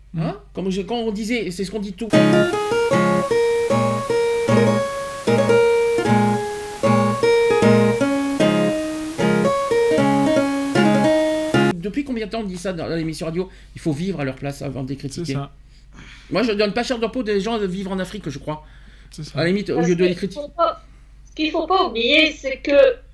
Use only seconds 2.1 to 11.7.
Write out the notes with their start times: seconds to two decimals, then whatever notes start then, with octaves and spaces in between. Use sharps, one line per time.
2.13 C#3 F3 G#3 D#4
2.33 F4
2.53 G#4
2.71 A#4
2.91 C#3 F3 G#3 C#5
3.31 A#4
3.70 A#2 G#3 C#5
4.10 A#4
4.48 A#2 G#3 C#5
4.57 A#4
4.67 C#5
5.27 A#2 G#3 A#4
5.38 C#5
5.49 A#4
5.98 F4
6.05 A#2 G#3 G#4
6.83 A#2 G#3 C#5
7.23 A#4
7.50 G#4
7.62 A#2 G#3 A#4
8.01 C#4
8.40 C#3 F3 G#3 D#4
9.18 C#3 F3 G#3 A#4
9.45 C#5
9.71 A#4
9.91 D#4
9.97 C#3 G#3 C#4
10.26 D#4
10.36 C#4
10.75 C#3 G#3 F4
10.85 D#4
10.94 C#4
11.04 D#4
11.54 C#3 G#3 F4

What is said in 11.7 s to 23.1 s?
Depuis combien de temps on dit ça dans l'émission radio Il faut vivre à leur place avant de les C'est critiquer. ça. Moi je donne pas cher de peau des gens de vivre en Afrique, je crois. C'est À la ça. limite, au lieu de les critiquer. faut pas- Ce qu'il ne faut pas oublier, c'est que